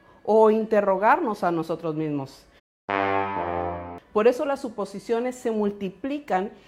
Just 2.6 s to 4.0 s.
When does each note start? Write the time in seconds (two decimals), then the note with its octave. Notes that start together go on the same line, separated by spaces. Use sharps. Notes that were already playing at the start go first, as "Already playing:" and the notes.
2.89 G2
3.36 F2